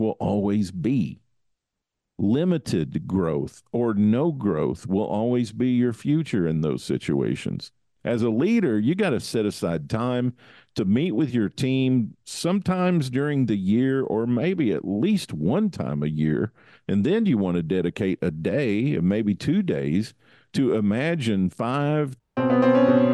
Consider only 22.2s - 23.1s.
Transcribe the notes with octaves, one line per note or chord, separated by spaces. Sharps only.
B2 C4
B3
C4
C#4
B2